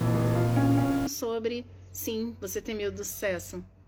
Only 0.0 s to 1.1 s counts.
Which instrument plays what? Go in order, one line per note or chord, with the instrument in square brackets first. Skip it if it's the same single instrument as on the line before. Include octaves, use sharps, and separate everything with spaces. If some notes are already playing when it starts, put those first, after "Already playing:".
Already playing: [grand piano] F1 F2 E3 [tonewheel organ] A#2
[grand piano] F1
F4
C#4
C#4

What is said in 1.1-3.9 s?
sobre, sim, você tem medo do sucesso.